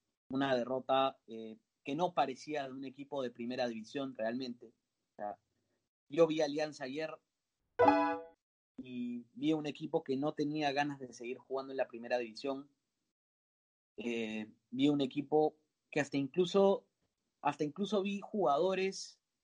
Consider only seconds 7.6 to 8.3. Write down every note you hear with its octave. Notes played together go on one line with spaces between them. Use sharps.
D4 B4 E5 G#5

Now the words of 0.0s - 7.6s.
una derrota eh, que no parecía de un equipo de primera división realmente. yo vi Alianza ayer